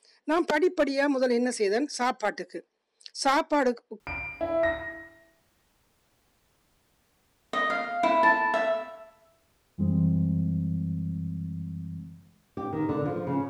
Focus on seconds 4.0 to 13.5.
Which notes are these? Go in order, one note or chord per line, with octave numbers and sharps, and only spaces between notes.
D7
E4
A#6
D#5
F5
E4
A5
E5
F#2 E3 G3 G#3 C4
G4
D#3
D3
F3
C#3